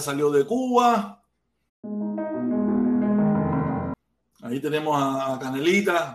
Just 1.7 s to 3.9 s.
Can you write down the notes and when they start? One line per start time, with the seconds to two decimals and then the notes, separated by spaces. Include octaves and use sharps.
1.84 G#3
2.01 D#4
2.18 D#4
2.34 B2
2.51 G#3
2.68 B2
2.85 G#3
3.02 G#3
3.18 D#3
3.34 F1
3.52 F1
3.68 F1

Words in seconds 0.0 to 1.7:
salió de Cuba.